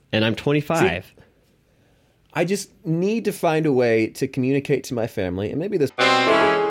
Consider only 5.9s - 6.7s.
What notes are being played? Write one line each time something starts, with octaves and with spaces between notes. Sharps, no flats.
B2 G3 C4
E3 G#3 C#4 E4 A4
G#4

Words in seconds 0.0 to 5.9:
And I'm 25. I just need to find a way to communicate to my family, and maybe this